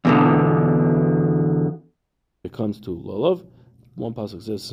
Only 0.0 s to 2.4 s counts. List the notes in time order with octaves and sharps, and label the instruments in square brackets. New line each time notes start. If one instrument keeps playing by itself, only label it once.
[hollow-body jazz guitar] E2 B2 D3